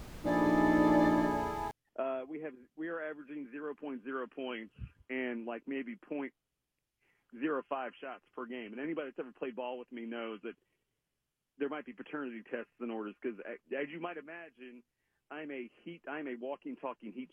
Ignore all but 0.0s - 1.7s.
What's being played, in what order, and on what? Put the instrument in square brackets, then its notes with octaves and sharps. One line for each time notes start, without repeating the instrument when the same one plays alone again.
[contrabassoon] A#1 [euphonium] D#4 [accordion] E4 G#4 A4 [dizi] D5